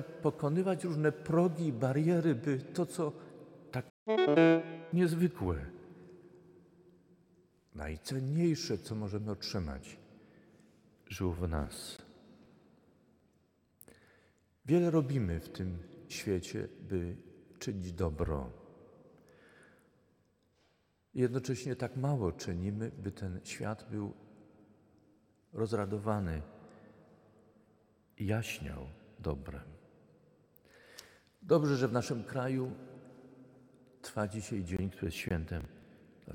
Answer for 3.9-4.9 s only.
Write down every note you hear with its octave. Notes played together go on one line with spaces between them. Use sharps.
A3
F#4
D3
E3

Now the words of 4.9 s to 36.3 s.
niezwykłe, najcenniejsze, co możemy otrzymać, żyło w nas. Wiele robimy w tym świecie, by czynić dobro. Jednocześnie tak mało czynimy, by ten świat był rozradowany, jaśniał dobrem. Dobrze, że w naszym kraju trwa dzisiaj dzień, który jest świętem dla